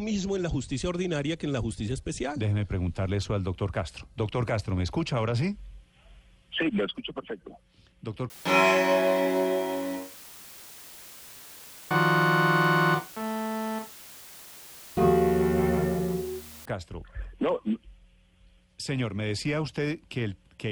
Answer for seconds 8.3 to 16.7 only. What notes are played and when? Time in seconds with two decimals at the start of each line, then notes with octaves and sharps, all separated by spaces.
8.45 F#2 E3 C#4
11.91 D#3 F3 F#4 D5 F#5
13.17 A3
14.97 D#2 F3 F#4 G4 A4 F5